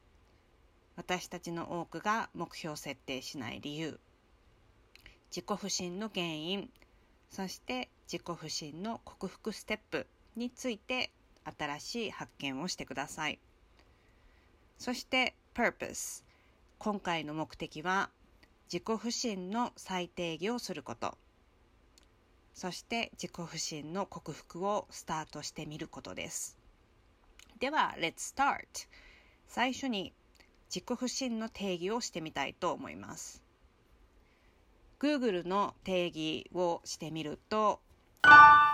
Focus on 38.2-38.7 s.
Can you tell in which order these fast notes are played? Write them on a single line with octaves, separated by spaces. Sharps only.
F#6 D6 A5